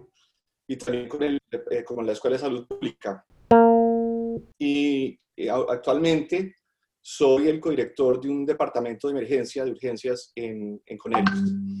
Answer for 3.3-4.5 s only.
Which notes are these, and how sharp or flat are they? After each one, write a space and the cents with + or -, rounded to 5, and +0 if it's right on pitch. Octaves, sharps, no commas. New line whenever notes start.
A#3 -20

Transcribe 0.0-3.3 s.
y también con, el, eh, con la Escuela de Salud Pública.